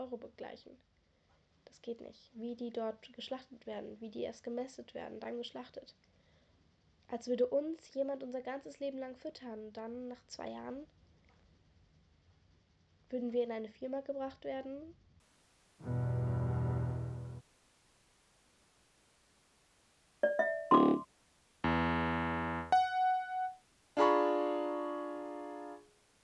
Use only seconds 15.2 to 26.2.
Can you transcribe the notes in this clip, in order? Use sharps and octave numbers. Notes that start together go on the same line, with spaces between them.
E2 G2 B2
D5
E5
D1 C6 D6
E2
F#5
D4 F4 G#4 A#5 B5 C#6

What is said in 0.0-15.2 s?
Euro begleichen. Das geht nicht. Wie die dort geschlachtet werden, wie die erst gemästet werden, dann geschlachtet. Als würde uns jemand unser ganzes Leben lang füttern, dann nach zwei Jahren würden wir in eine Firma gebracht werden